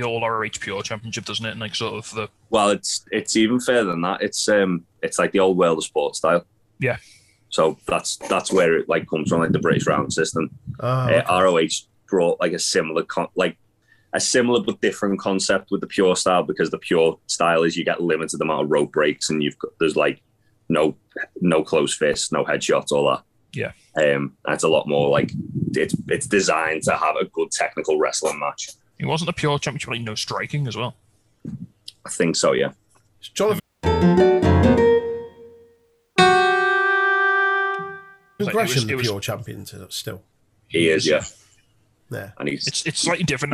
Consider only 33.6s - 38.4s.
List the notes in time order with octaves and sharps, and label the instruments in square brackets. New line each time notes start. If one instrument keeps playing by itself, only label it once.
[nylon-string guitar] E2 A4
F3
F#4 D5
F2 C#3 A3 D#4
D#2 B2 B3 C5
A#4
[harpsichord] F#4 [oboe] G4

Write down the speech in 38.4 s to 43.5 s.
it was- Gresham, it the was- pure champion still. He is, yeah, Yeah. and he's It's it's slightly different